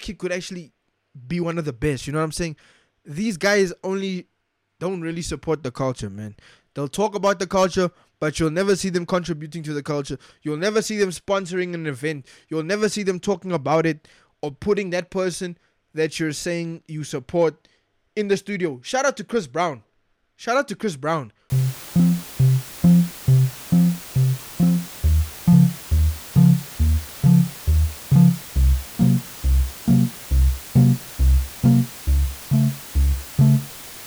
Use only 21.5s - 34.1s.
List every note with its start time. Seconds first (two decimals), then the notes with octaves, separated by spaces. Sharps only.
21.52 C3
21.96 F3 C4
22.40 C3
22.84 F3 C4
23.28 C3
23.72 F3 C4
24.16 C3
24.60 F3 C4
25.04 D#2
25.47 C#3 F3
25.91 D#2
26.36 C#3 F3
26.80 D#2
27.24 C#3 F3
27.67 D#2
28.12 C#3 F3
28.56 C2
28.99 C3 F#3 A#3
29.44 C2
29.88 C3 F#3 A#3
30.31 C2
30.75 C3 F#3 A#3
31.19 C2
31.64 C3 F#3 A#3
32.07 C#2
32.51 C#3 A3
32.95 C#2
33.39 C#3 A3